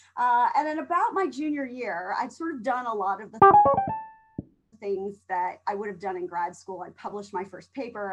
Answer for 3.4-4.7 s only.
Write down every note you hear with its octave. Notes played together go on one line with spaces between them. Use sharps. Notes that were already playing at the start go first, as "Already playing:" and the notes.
G4
G#5
C#5
G5
A5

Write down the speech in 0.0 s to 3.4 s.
Uh, and then about my junior year, I'd sort of done a lot of the